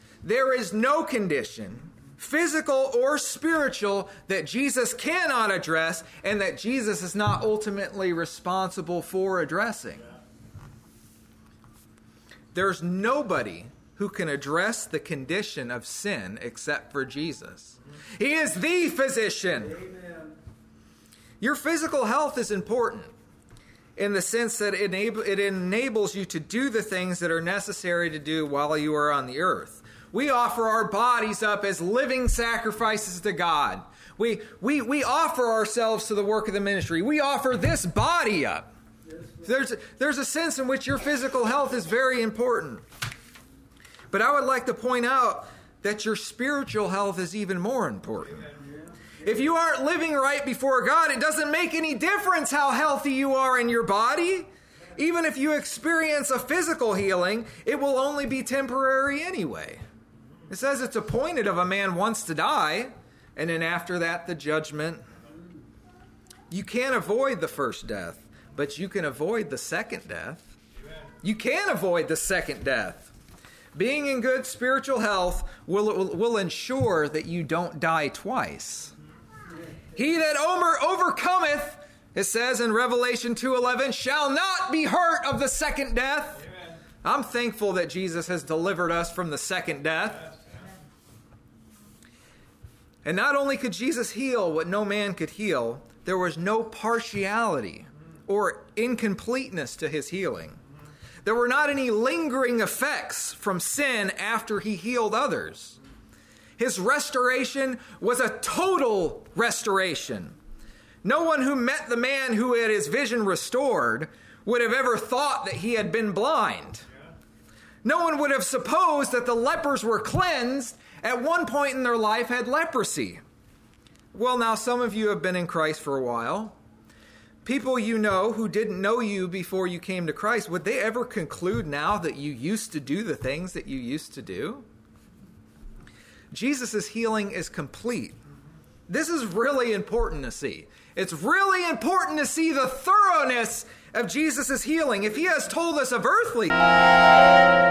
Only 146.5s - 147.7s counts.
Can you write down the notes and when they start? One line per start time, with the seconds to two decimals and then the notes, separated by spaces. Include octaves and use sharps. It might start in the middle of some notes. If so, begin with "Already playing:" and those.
Already playing: F3 C4 E4 A#4
146.60 F5 G#5
146.78 G5 A#5
146.90 F5 G#5
147.04 E5 G5
147.17 C#5 F5